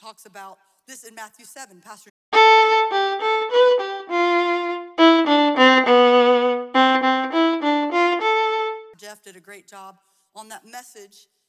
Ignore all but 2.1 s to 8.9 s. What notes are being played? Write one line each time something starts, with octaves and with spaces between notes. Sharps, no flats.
A4
G4
A4
B4
G4
F4
E4
D4
C4
B3
C4
C4
E4
D4
F4
A4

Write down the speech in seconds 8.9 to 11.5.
Jeff did a great job on that message